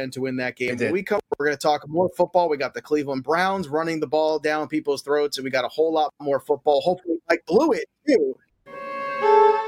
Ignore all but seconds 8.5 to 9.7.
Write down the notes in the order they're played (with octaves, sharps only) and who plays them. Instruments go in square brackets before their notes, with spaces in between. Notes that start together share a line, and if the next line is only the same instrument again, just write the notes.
[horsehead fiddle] C5 C#5
[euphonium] G#4 [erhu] A4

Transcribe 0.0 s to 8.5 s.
end to win that game. When we come, we're going to talk more football. We got the Cleveland Browns running the ball down people's throats, and we got a whole lot more football. Hopefully, Mike Blewitt too.